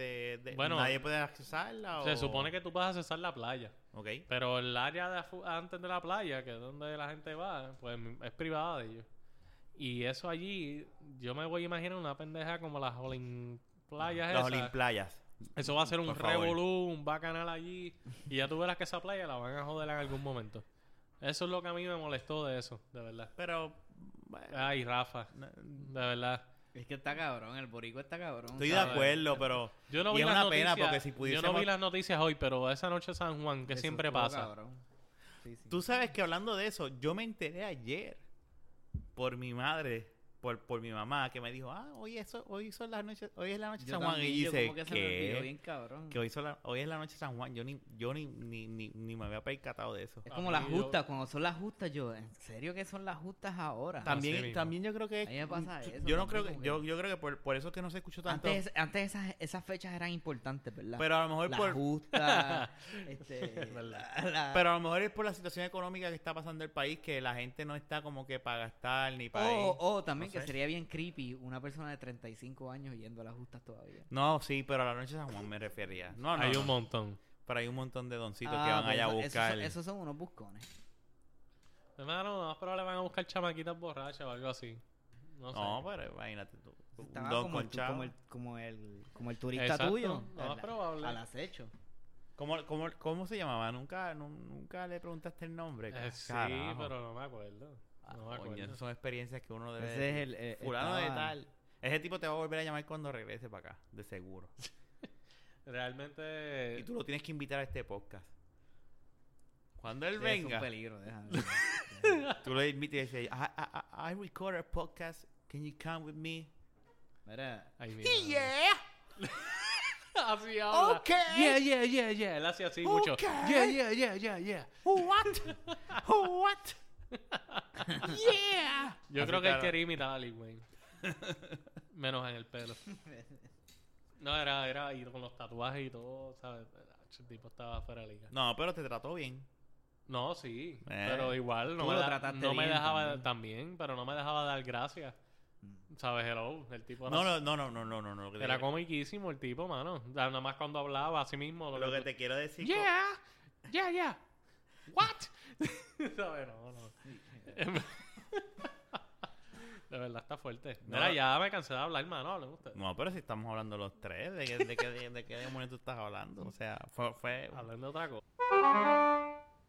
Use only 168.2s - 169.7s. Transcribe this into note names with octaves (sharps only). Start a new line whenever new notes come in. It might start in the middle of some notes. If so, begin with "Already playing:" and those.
B4
G4
C#4
G#3
D4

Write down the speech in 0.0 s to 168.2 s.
de- de- Bueno, ¿Nadie puede accesarla o...? Se supone que tú puedes accesar la playa. Ok. Pero el área de antes de la playa, que es donde la gente va, pues es privada de ellos. Y eso allí, yo me voy a imaginar una pendeja como las Olimplayas Las esas. Olimplayas. Eso va a ser un revolú, un bacanal allí. Y ya tú verás que esa playa la van a joder en algún momento. Eso es lo que a mí me molestó de eso, de verdad. Pero... bueno, Ay, Rafa, de verdad. Es que está cabrón, el Boricua está cabrón. estoy de acuerdo, pero... Yo no y vi es las una noticias. pena porque si Yo pudiésemos... no vi las noticias hoy, pero esa noche San Juan, que Eso siempre pasa. cabrón. Sí, sí. Tú sabes que hablando de eso, yo me enteré ayer por mi madre, por, por mi mamá, que me dijo, ah, hoy, eso, hoy, son las noches, hoy es la noche de San Juan. también, y yo dice, como que se me olvidó ¿qué? bien cabrón. Que hoy, son la- hoy es la noche de San Juan. Yo ni, yo ni, ni, ni, ni me había percatado de eso. Es como las yo- justas, cuando son las justas, yo, ¿en serio que son las justas ahora? También, mismo. también yo creo que... A mí me pasa eso Yo no creo que... Yo, yo creo que por, por eso es que no se escuchó tanto... Antes, antes esas, esas fechas eran importantes, ¿verdad? Pero a lo mejor la por- justa, este, la- la- Pero a lo mejor es por la situación económica que está pasando el país que la gente no está como que para gastar ni para... o, ir. o también No que sería bien creepy una persona de 35 años yendo a las justas todavía. No, sí, pero a la noche de San Juan me refería. No, no, Hay no. un montón. Pero hay un montón de doncitos Ah, que van allá a buscar. Esos, esos son unos buscones. Hermano, más probable van a buscar chamaquitas borrachas o algo así. No, sé. No, pero imagínate tú. Un don como el, como, el, como, el, como el turista Exacto, tuyo. lo más al- probable. Al acecho. ¿Cómo, cómo, cómo se llamaba? Nunca, nu- nunca le preguntaste el nombre. Eh, sí, pero no me acuerdo. Ah, No coño, esas son experiencias que uno debe Ese es el, eh, Fulano de estaba- tal. Ese tipo te va a volver a llamar cuando regrese para acá, de seguro. Realmente. Y tú lo tienes que invitar a este podcast. Cuando él Sí, Es venga, un peligro, déjame. tú lo invitas y dices, I, I, I- record a podcast, can you come with me? Mira, Ay, mi Yeah, así habla. Ok. Yeah, yeah, yeah, yeah. Él hacía así mucho. Ok. Yeah, yeah, yeah, yeah, yeah. What? What? yeah. Yo Así creo que él cara. quería imitar a Lil Wayne. Menos en el pelo. No, era, era ir con los tatuajes y todo, ¿sabes? El tipo estaba fuera de liga. No, pero te trató bien. No, sí. Eh. Pero igual no me, lo da- no me bien dejaba también. también. pero no me dejaba dar gracias. ¿Sabes? Hello. El tipo No, era, no, no, no, no, no, que te, era comiquísimo el tipo, mano. Nada más cuando hablaba así mismo. lo que te quiero decir. Yeah, yeah, yeah. What? ¿Sabes? No, no. De verdad está fuerte. No. Mira, ya me cansé de hablar, mano. Hablen ustedes. No, pero si estamos hablando los tres, ¿de qué, de qué, de, de qué demonios tú estás hablando? O sea, fue, fue, Hablen de otra cosa.